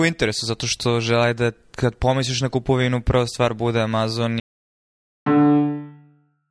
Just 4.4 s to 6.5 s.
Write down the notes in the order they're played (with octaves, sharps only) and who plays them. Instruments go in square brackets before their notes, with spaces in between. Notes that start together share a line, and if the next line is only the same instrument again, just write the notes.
[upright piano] D3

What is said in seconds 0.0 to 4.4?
u interesu, zato što žele da kad pomisliš na kupovinu, prva stvar bude Amazon